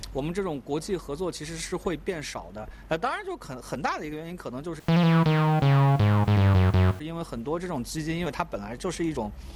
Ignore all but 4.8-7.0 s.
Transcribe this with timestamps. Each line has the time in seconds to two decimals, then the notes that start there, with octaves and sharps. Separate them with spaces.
4.88 E3
4.96 F3
5.03 E3
5.26 D#3
5.62 C#3
5.99 G#2
6.28 G#2
6.37 G2
6.55 F#2
6.74 F#2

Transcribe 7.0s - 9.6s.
因为很多这种基金，因为它本来就是一种